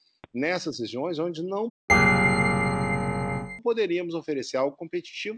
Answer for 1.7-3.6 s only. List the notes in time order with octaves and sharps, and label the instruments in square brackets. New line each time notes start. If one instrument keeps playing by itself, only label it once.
[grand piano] F#1 [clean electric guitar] C2 A#2 G4 [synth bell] C7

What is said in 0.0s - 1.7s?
nessas regiões onde não